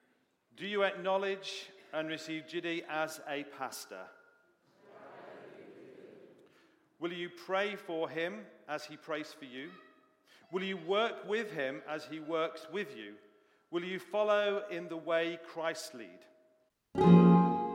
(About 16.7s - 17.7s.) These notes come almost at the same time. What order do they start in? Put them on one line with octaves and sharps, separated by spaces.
C#4 G4 G#4 F3 A#3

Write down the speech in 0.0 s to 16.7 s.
Do you acknowledge and receive Jide as a pastor? Will you pray for him as he prays for you? Will you work with him as he works with you? Will you follow in the way Christ lead?